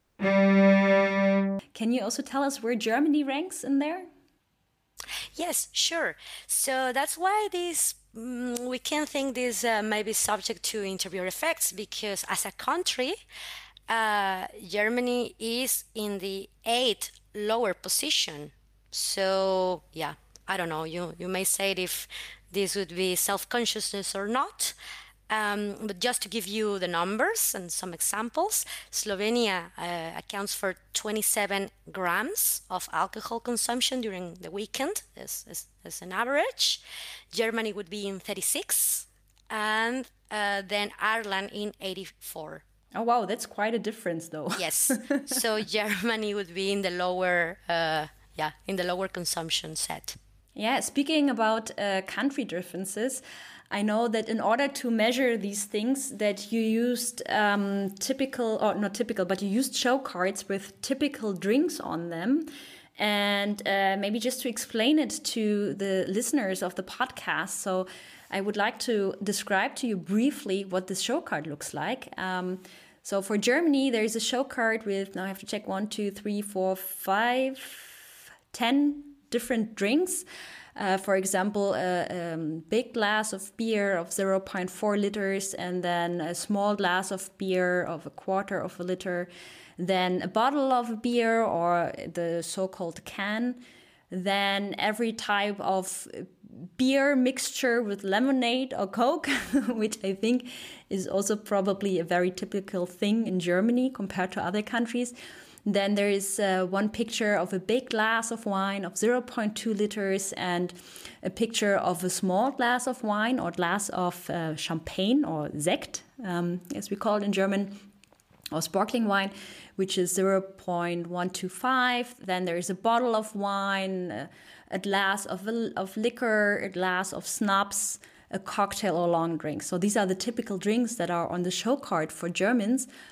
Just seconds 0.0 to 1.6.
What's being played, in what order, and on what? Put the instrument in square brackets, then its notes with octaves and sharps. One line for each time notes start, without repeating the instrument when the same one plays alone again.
[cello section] G3